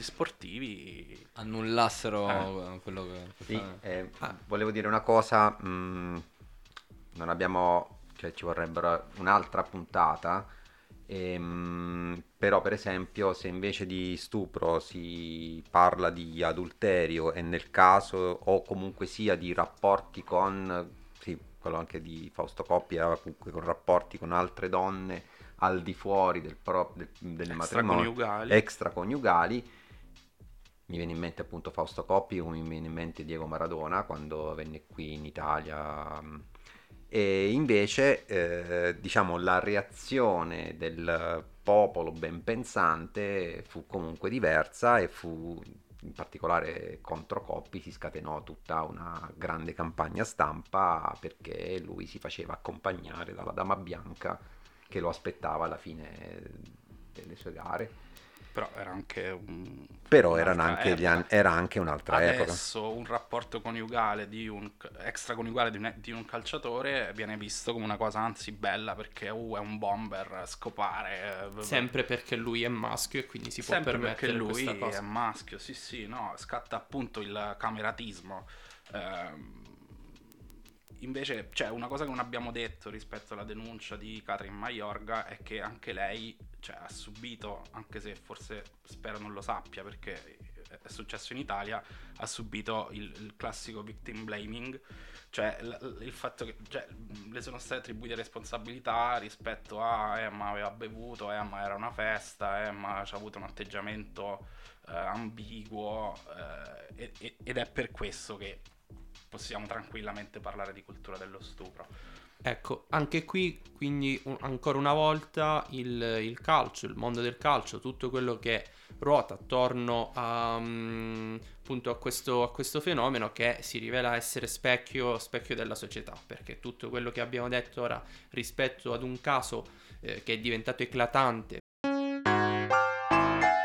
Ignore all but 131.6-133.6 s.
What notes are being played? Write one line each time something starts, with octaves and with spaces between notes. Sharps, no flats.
C#4
G#2 F#4 G#6
C5 G5 A5 D6 F6
G#1 E4 G#5 C6 D6 E7
E5 F#5 G#5 A6 C7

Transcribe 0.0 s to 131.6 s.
sportivi Annullassero Eh. quello che... Sì, eh, volevo dire una cosa, mh, non abbiamo, cioè ci vorrebbero un'altra puntata, ehm, però per esempio se invece di stupro si parla di adulterio e nel caso o comunque sia di rapporti con, quello anche di Fausto Coppia, comunque con rapporti con altre donne al di fuori del, pro- del, del matrimonio, extraconiugali. mi viene in mente appunto Fausto Coppi, mi viene in mente Diego Maradona quando venne qui in Italia. E invece, eh, diciamo, la reazione del popolo ben pensante fu comunque diversa e fu in particolare contro Coppi si scatenò tutta una grande campagna stampa perché lui si faceva accompagnare dalla Dama Bianca che lo aspettava alla fine delle sue gare. Però era anche un... Però erano anche gli an- era anche un'altra epoca. Adesso un rapporto coniugale di un extraconiugale di un, di un calciatore viene visto come una cosa anzi bella perché uh, è un bomber scopare. eh, Sempre perché lui è maschio e quindi si può Sempre perché permettere lui questa è cosa. maschio, sì sì, no, scatta appunto il cameratismo. Ehm, invece, cioè, una cosa che non abbiamo detto rispetto alla denuncia di Catherine Maiorga è che anche lei cioè, ha subito, anche se forse spero non lo sappia perché è successo in Italia, ha subito il, il classico victim blaming, cioè l- il fatto che cioè, le sono state attribuite responsabilità rispetto a eh, ma aveva bevuto, eh, ma era una festa, eh, ma c'ha avuto un atteggiamento eh, ambiguo eh, ed è per questo che possiamo tranquillamente parlare di cultura dello stupro. Ecco, anche qui quindi un- ancora una volta il, il calcio, il mondo del calcio, tutto quello che ruota attorno a, mm, appunto a questo, a questo fenomeno che si rivela essere specchio, specchio della società, perché tutto quello che abbiamo detto ora rispetto ad un caso eh, che è diventato eclatante